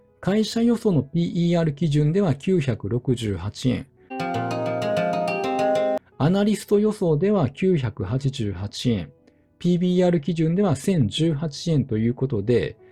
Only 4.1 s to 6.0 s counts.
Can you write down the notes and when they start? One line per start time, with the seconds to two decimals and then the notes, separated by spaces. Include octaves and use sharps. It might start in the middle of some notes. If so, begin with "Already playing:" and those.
Already playing: C4 G4
4.19 F3
4.34 A#2
4.51 D#4
4.66 F3
4.82 G#3
4.97 F3
5.13 D#4
5.27 G4
5.44 C4
5.59 G#3
5.75 C4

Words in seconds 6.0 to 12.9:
アナリスト予想では988円、PBR 基準では1018円ということで、